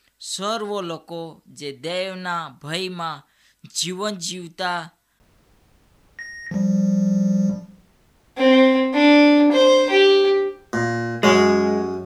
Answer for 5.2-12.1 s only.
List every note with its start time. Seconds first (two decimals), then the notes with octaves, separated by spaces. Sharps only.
6.19 A#6
6.51 F3 G3
8.38 C4
8.93 D4
9.52 C5
9.90 G4
10.73 A#2
11.23 F#2 G#3 C#4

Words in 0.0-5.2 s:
સર્વ લોકો જે દેવના ભયમાં જીવન જીવતા